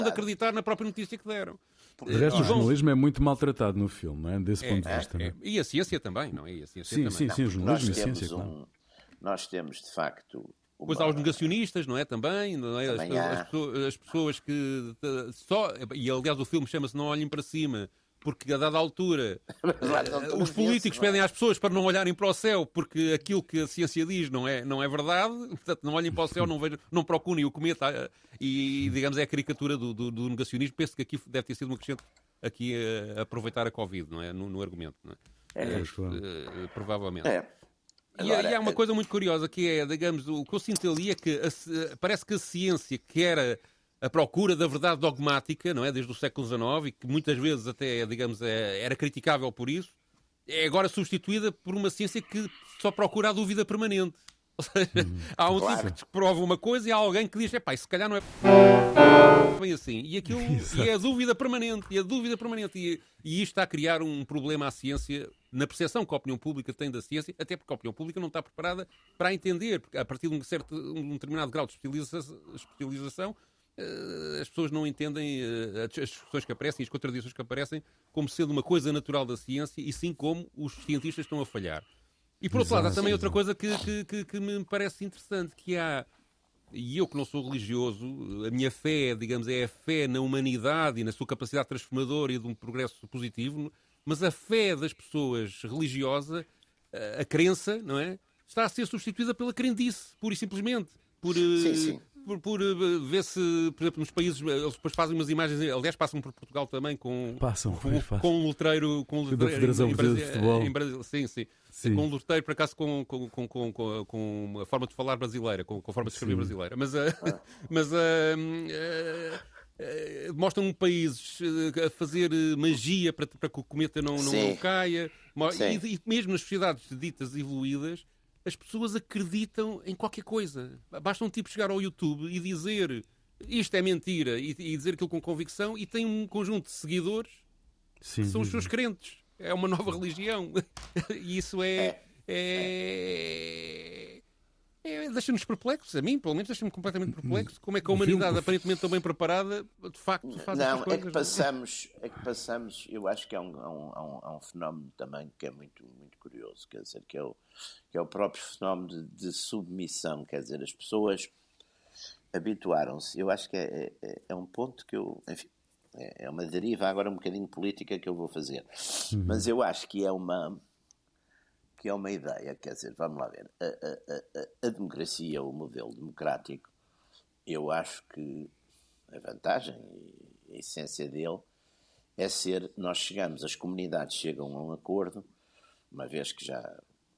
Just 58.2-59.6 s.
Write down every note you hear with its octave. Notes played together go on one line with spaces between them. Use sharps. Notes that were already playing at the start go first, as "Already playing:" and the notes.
B2 G3
B2 D3 F3 G#3 D4 D#4